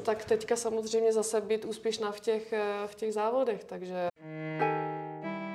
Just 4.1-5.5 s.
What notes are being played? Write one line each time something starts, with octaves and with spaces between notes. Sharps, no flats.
D#3
G4 A4 G#5
G3 E4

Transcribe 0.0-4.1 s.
Tak teďka samozřejmě zase být úspěšná v těch, eh, v těch závodech, takže...